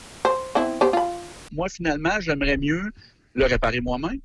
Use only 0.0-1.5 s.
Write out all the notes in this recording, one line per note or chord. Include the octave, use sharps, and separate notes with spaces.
C5
B3 C4 E4
B3 G4 C5
F4 B5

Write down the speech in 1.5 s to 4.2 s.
moi, finalement, j'aimerais mieux le réparer moi-même,